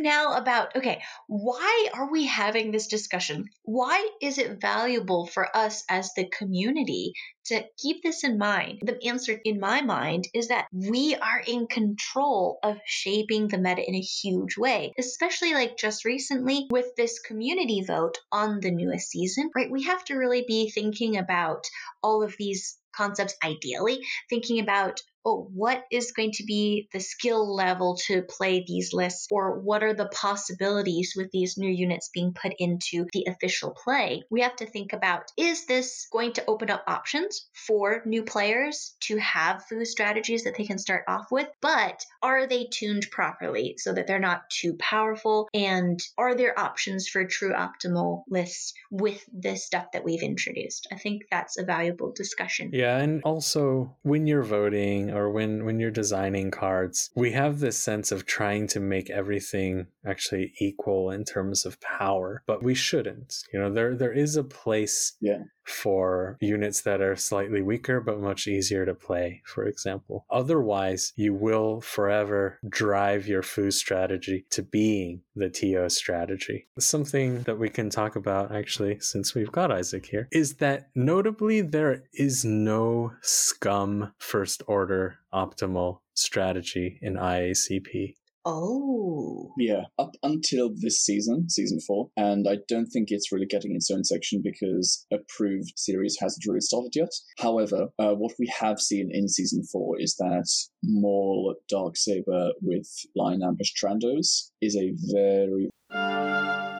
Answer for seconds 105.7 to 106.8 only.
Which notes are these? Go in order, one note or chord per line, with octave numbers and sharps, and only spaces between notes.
D3 G3 D4 F5
F5